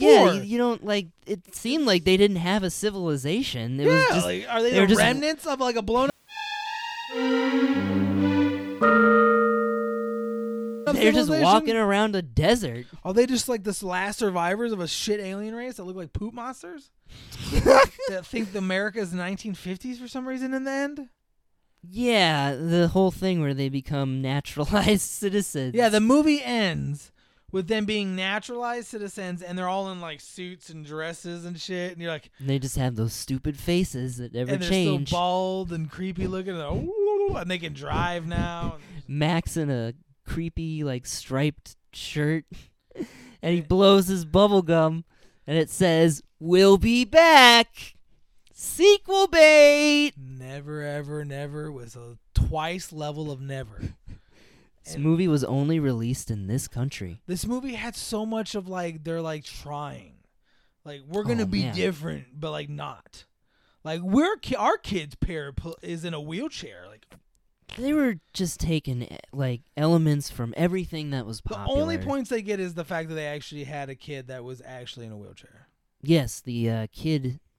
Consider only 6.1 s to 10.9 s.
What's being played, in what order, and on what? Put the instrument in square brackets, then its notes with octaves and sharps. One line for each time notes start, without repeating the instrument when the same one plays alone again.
[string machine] G#5 A5
A#5
C4 A#4 B5
C#4
G2
D4 B4
[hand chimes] A3 A#4 D5 D#6 F6 A#6